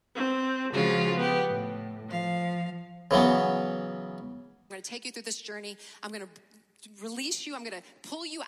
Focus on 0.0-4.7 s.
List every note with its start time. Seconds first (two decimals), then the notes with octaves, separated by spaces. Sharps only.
0.16 C4
0.73 C#3 F3 G#3 F4 F#4
1.16 B3 G4
1.50 A2
2.08 F3 F5
3.11 C#3 E3 F#3 B3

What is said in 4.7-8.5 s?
going to take you through this journey. I'm going to release you. I'm going to pull you